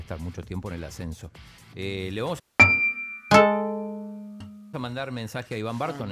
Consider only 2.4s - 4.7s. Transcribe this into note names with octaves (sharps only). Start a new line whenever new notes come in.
D7
G#3 A4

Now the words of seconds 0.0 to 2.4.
estar mucho tiempo en el ascenso. Eh, le vamos